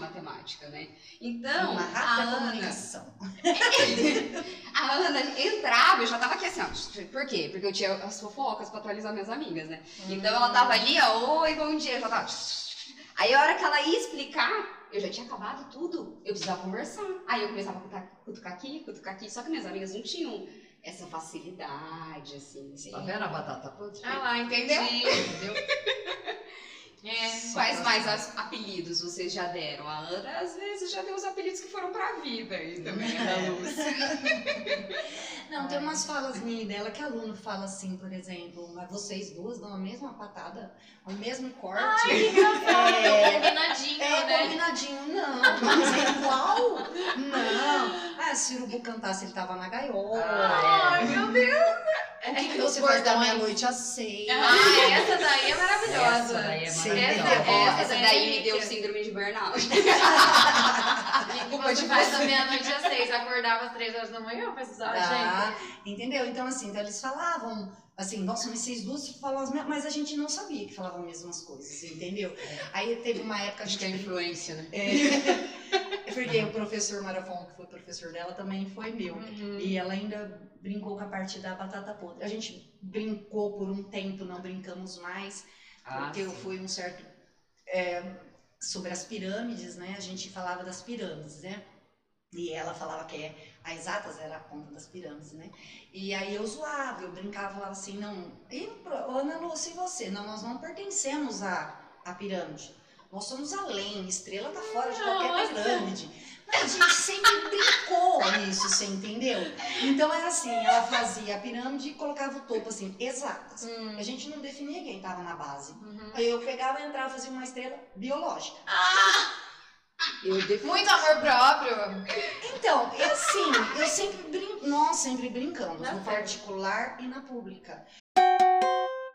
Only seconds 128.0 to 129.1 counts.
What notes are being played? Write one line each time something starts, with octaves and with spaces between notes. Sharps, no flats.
F#4 G5
F#4
C5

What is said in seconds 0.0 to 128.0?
matemática, né? Então, uma a rápida Ana, comunicação. a Ana entrava, eu já tava aqui assim, ó. Por quê? Porque eu tinha as fofocas pra atualizar minhas amigas, né? Então ela tava ali, ó, oi, bom dia, eu já tava. Aí a hora que ela ia explicar, eu já tinha acabado tudo. Eu precisava conversar. Aí eu começava a cutucar, cutucar aqui, cutucar aqui. Só que minhas amigas não tinham essa facilidade, assim. Tá vendo a batata podre? Ah lá, entendi. Entendeu? É. Quais mais as- apelidos vocês já deram? A Ana, às vezes, já deu os apelidos que foram pra vida aí também, É. Ana Lúcia. Não, tem umas falas minhas dela que aluno fala assim, por exemplo, mas vocês duas dão a mesma patada, o mesmo corte. Ai, que engraçado. É. Combinadinho, É né? combinadinho, não, mas é igual. Não. Ah, se o urubu cantasse, ele tava na gaiola. Ai, meu Deus. O que, que É, você os faz da meia-noite às seis? Ah, essa daí é maravilhosa. Essa daí é maravilhosa. Essa- Ó, essa essa daí é me deu síndrome de burnout. Você faz da meia-noite às seis, acordava às três horas da manhã pra precisar, Tá, entendeu? Então, assim, então eles falavam, assim, nossa, mas vocês duas falam as mesmas, mas a gente não sabia que falavam as mesmas coisas, entendeu? Aí teve uma época, Acho gente que é influência, né? É, porque o professor Marafon, que foi professor dela, também foi meu. Uhum. E ela ainda brincou com a parte da batata podre. A gente brincou por um tempo, não brincamos mais, Ah, porque eu fui um certo. é, sobre as pirâmides, né? A gente falava das pirâmides, né? E ela falava que é, a exatas era a ponta das pirâmides, né? E aí eu zoava, eu brincava, falava assim, não. E pro- Ana Lúcia e você? Não, nós não pertencemos à, à pirâmide. Nós somos além, estrela tá fora de qualquer pirâmide. A gente sempre brincou isso, você entendeu? Então era assim, ela fazia a pirâmide e colocava o topo assim, exatas. Hum. A gente não definia quem estava na base. Uhum. Aí eu pegava, entrava, fazia uma estrela biológica. Eu defendo. Muito amor próprio. Então, é assim, eu sempre brin... nós sempre brincamos, Dá no certo. particular e na pública.